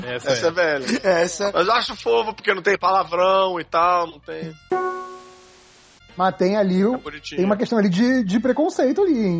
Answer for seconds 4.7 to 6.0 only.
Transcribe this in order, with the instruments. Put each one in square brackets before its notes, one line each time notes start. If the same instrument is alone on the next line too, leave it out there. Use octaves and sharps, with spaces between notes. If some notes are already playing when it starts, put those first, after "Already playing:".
[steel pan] F#4